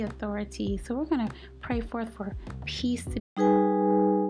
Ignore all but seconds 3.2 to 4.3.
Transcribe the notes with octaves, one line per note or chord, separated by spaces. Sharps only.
G3 D#4 G#4 B4 G#5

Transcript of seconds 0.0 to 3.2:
authority. So we're going to pray forth for peace to